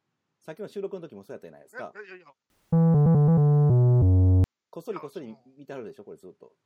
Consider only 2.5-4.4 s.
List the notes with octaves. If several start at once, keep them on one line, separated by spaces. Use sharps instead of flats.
E3
D3
E3
D3
E3
D3
B2
F#2